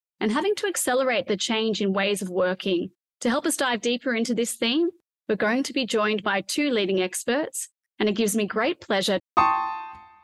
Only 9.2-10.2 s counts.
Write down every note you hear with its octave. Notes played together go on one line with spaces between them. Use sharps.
G5 A5 C6 C#6 D#6